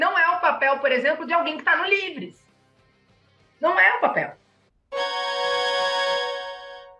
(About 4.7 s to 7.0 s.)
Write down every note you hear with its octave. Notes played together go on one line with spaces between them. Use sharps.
B4 C#5 F#5 A#5 G6 G#6